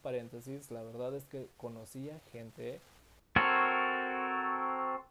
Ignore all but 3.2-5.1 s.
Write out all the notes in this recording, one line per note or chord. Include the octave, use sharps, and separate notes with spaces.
C4 F#4 A4 A#4 C#5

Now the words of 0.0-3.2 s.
paréntesis, la verdad es que conocí a gente